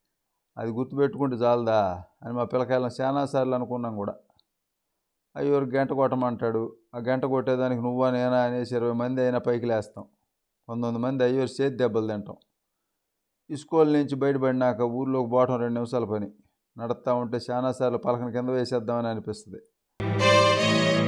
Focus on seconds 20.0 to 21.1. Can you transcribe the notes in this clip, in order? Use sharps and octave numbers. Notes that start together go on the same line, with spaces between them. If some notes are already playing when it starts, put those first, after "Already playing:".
Already playing: G#2 E3 G3
C5 D5
A2 E3 G3 C#5 D#5